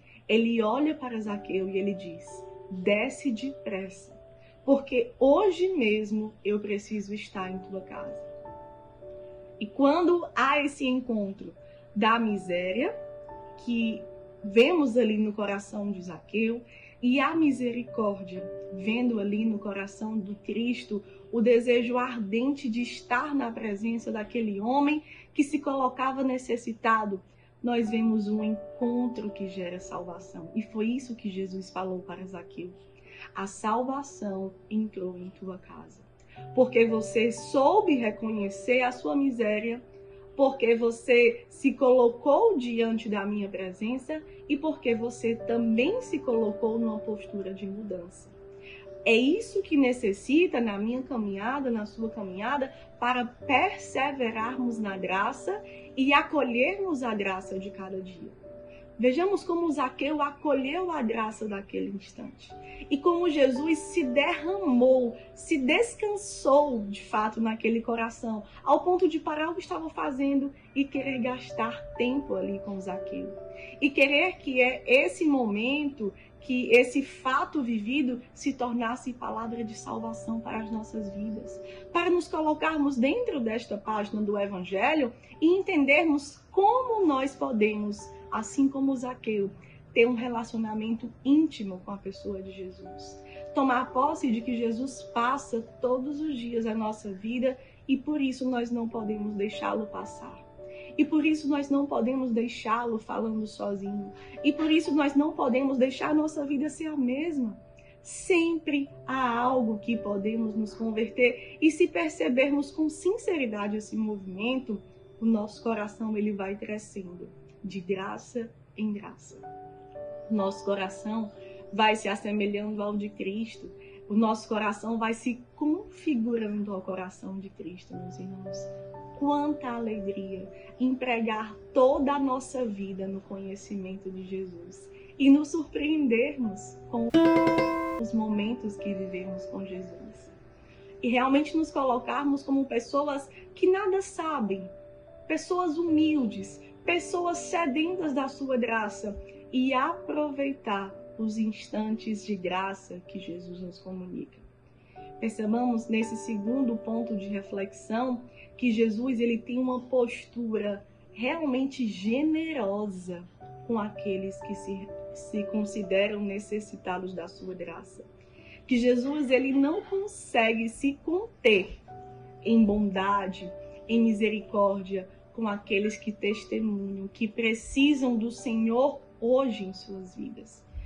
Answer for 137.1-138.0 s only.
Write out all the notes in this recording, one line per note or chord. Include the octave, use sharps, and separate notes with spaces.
E4
C5
C5
C5
C5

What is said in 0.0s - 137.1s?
Ele olha para Zaqueu e ele diz: desce depressa, porque hoje mesmo eu preciso estar em tua casa. E quando há esse encontro da miséria, que vemos ali no coração de Zaqueu, e a misericórdia, vendo ali no coração do Cristo o desejo ardente de estar na presença daquele homem que se colocava necessitado, nós vemos um encontro que gera salvação. E foi isso que Jesus falou para Zaqueu. A salvação entrou em tua casa. Porque você soube reconhecer a sua miséria porque você se colocou diante da minha presença e porque você também se colocou numa postura de mudança. É isso que necessita na minha caminhada, na sua caminhada, para perseverarmos na graça e acolhermos a graça de cada dia. Vejamos como Zaqueu acolheu a graça daquele instante. E como Jesus se derramou, se descansou de fato naquele coração, ao ponto de parar o que estava fazendo e querer gastar tempo ali com Zaqueu. E querer que é esse momento, que esse fato vivido se tornasse palavra de salvação para as nossas vidas. Para nos colocarmos dentro desta página do Evangelho e entendermos como nós podemos assim como Zaqueu, ter um relacionamento íntimo com a pessoa de Jesus. Tomar posse de que Jesus passa todos os dias a nossa vida e por isso nós não podemos deixá-lo passar. E por isso nós não podemos deixá-lo falando sozinho. E por isso nós não podemos deixar a nossa vida ser a mesma. Sempre há algo que podemos nos converter e se percebermos com sinceridade esse movimento, o nosso coração ele vai crescendo de graça em graça. Nosso coração vai se assemelhando ao de Cristo. O nosso coração vai se configurando ao coração de Cristo, meus irmãos. Quanta alegria empregar toda a nossa vida no conhecimento de Jesus e nos surpreendermos com